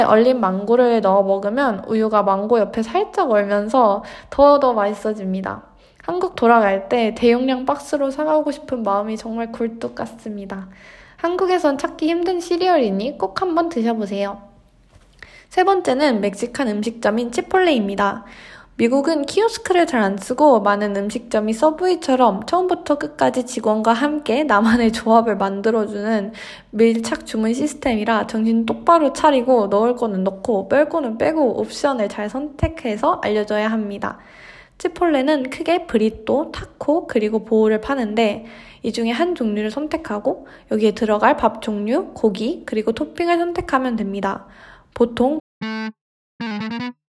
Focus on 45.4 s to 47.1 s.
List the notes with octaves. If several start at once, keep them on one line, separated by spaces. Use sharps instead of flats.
A3
A#3
A3
G#3
A3
A#3
B3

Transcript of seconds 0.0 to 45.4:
얼린 망고를 넣어 먹으면 우유가 망고 옆에 살짝 얼면서 더더 맛있어집니다. 한국 돌아갈 때 대용량 박스로 사가고 싶은 마음이 정말 굴뚝 같습니다. 한국에선 찾기 힘든 시리얼이니 꼭 한번 드셔보세요. 세 번째는 멕시칸 음식점인 Chipotle입니다. 미국은 키오스크를 잘안 쓰고 많은 음식점이 서브웨이처럼 처음부터 끝까지 직원과 함께 나만의 조합을 만들어주는 밀착 주문 시스템이라 정신 똑바로 차리고 넣을 거는 넣고 뺄 거는 빼고 옵션을 잘 선택해서 알려줘야 합니다. 치폴레는 크게 브리또, 타코, 그리고 보우를 파는데 이 중에 한 종류를 선택하고 여기에 들어갈 밥 종류, 고기, 그리고 토핑을 선택하면 됩니다. 보통